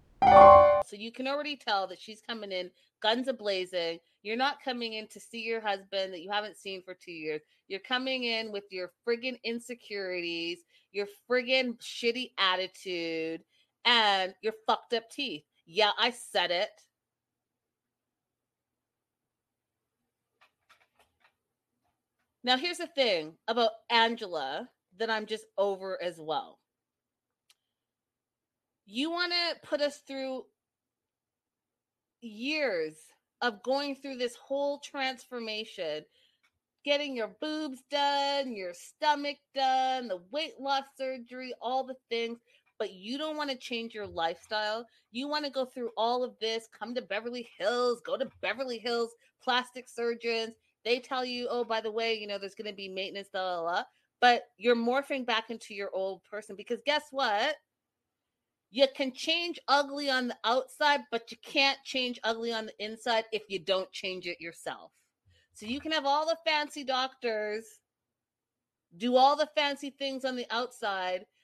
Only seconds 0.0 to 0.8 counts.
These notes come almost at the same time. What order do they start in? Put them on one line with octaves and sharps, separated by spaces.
G5 F#5 D5 C#6 C6